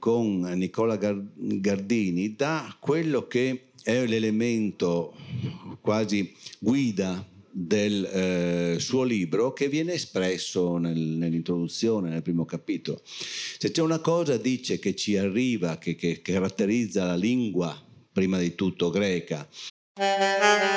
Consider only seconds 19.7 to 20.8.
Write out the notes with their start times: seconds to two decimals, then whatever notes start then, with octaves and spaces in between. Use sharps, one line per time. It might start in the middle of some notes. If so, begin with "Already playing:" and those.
20.00 G3
20.19 G3
20.40 G#3
20.59 G3